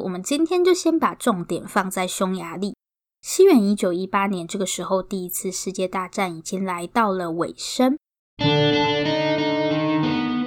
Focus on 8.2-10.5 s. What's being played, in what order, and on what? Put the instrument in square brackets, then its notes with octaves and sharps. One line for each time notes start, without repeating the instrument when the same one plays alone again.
[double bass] D3 [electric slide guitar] D4
[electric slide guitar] D4
[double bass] D3 [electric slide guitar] D#4
[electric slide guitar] D#4
D#3
B3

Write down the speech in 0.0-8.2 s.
我们今天就先把重点放在匈牙利。西元一九一八年，这个时候，第一次世界大战已经来到了尾声。